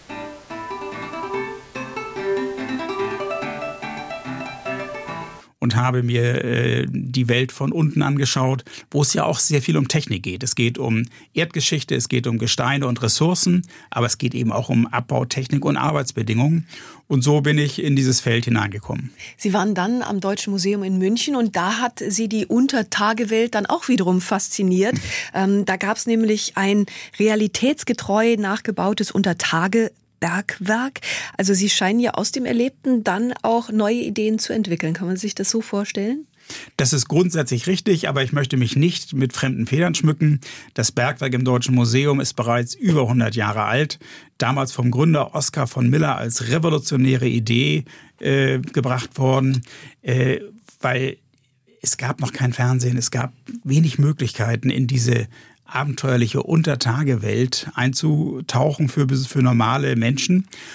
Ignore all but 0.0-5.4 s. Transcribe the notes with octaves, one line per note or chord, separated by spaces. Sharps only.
A2 G3 D4
A2 A3 E4
G4
D4
A2 E3 G3 A3
D4
E4
G4
C3 A3 A4
C3 A3 C5
A4
D3 G3 G4
C4
A2 A3 C4
C4
E4
G4
A2 G4
A3
G4
D5
E5
D3 A3 G5
E5
D3 A3 G5
G5
E5
C3 E3 G3
E5
G5
C3 G3 E5
D5
A4
A2 E3 G3 C5
A4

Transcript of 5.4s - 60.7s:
und habe mir äh, die Welt von unten angeschaut, wo es ja auch sehr viel um Technik geht. Es geht um Erdgeschichte, es geht um Gesteine und Ressourcen, aber es geht eben auch um Abbautechnik und Arbeitsbedingungen. Und so bin ich in dieses Feld hineingekommen. Sie waren dann am Deutschen Museum in München und da hat Sie die Untertagewelt dann auch wiederum fasziniert. ähm, da gab es nämlich ein realitätsgetreu nachgebautes Untertage Bergwerk. Also Sie scheinen ja aus dem Erlebten dann auch neue Ideen zu entwickeln. Kann man sich das so vorstellen? Das ist grundsätzlich richtig, aber ich möchte mich nicht mit fremden Federn schmücken. Das Bergwerk im Deutschen Museum ist bereits über 100 Jahre alt. Damals vom Gründer Oskar von Miller als revolutionäre Idee äh, gebracht worden, äh, weil es gab noch kein Fernsehen, es gab wenig Möglichkeiten in diese abenteuerliche Untertagewelt einzutauchen für, für normale Menschen.